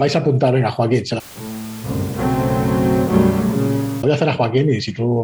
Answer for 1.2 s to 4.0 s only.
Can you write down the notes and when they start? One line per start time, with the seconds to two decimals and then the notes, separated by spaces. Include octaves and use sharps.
1.37 A2
1.84 G1 C2 F#2 A2
2.17 B1 F#2 C#3 F#3 A3 C4
3.07 B1 F#2 D#3 F#3 G3 A3
3.45 A#2 C#3